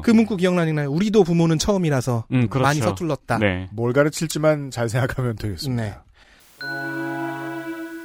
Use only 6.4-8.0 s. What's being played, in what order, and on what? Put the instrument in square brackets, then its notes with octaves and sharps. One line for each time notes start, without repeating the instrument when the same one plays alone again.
[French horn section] C#3 [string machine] E4 [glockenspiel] F#6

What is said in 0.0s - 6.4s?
그 문구 기억나나요? 우리도 부모는 처음이라서 음, 그렇죠. 많이 서툴렀다. 네. 뭘 가르칠지만 잘 생각하면 되겠습니다. 네.